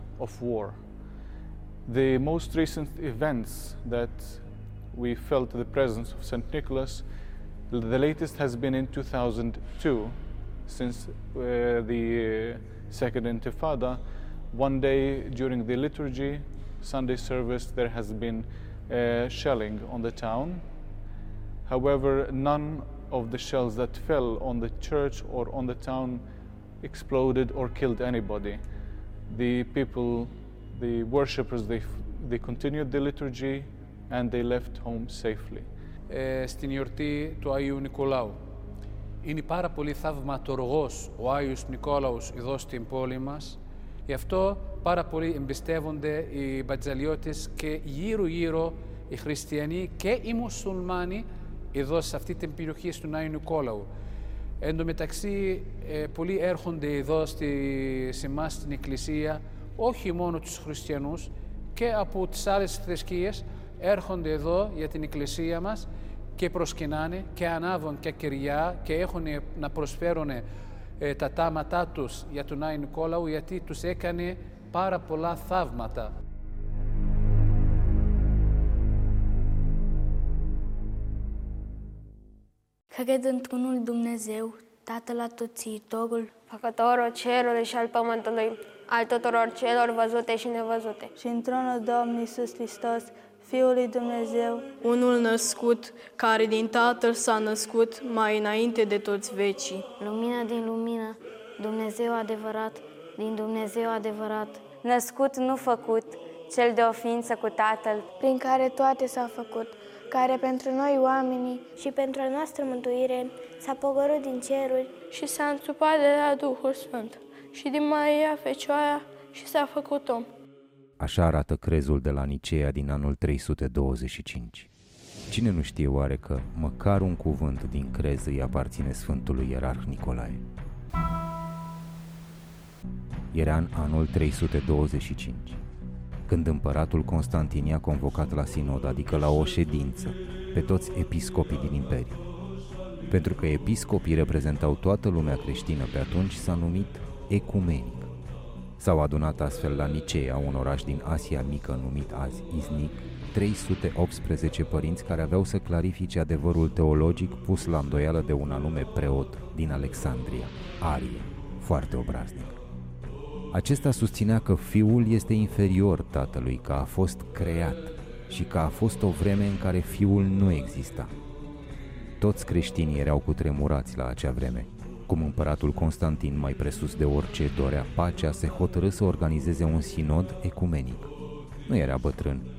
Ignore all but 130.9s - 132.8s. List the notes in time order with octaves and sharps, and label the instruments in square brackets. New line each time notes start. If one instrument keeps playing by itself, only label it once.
[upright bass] E3 [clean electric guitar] E4